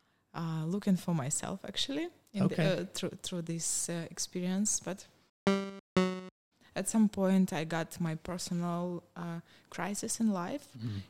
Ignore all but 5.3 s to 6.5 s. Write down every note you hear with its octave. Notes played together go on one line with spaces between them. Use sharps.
G3
F#3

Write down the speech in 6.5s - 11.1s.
at some point I got my personal uh, crisis in life Mm-hmm.